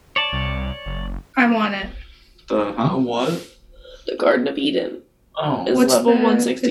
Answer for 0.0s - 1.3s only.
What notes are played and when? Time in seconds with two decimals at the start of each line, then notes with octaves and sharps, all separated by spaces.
0.16 C#5 D5 A5
0.32 C2
0.86 F#1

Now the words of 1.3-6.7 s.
I want it. The Uh, huh? what? The Garden of Eden Oh, is What's level the- 165.